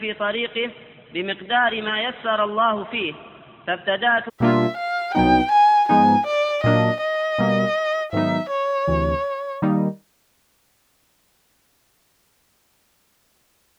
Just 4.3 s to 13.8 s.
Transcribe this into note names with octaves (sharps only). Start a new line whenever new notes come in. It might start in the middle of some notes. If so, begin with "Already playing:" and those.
B2 G3 A#3 D4 F4 E5
F5
C2 B2 F#3 B3 D#4 G5
G#5
G#2 F3 G#3 B3 D#4 G#5
D5
A#2 F#3 A#3 D4 D#5
D#5
B2 G3 A#3
G#2 D#3 F#3 B3 D#4 E5
C#5
D2 C3 E3
D#3 G3 A#3 D#4